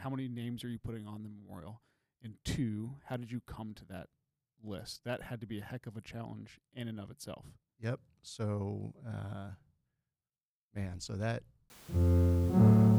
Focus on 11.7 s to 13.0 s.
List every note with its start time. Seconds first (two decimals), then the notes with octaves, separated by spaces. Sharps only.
11.91 F2
12.51 A2 F#3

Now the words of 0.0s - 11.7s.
how many names are you putting on the memorial? And two, how did you come to that list? That had to be a heck of a challenge in and of itself. Yep. So uh, man, so that